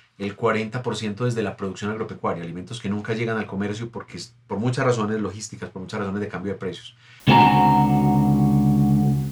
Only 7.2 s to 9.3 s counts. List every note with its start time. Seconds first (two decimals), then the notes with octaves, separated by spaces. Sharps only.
7.28 C#2 D3 C4 F#4 G#5 A#5